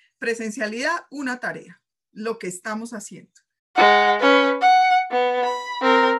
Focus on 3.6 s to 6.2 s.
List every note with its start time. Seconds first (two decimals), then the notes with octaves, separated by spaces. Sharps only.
3.76 G#3 F#5
4.20 C#4 B4
4.61 F#5
5.11 B3
5.43 B5
5.82 C4 A#4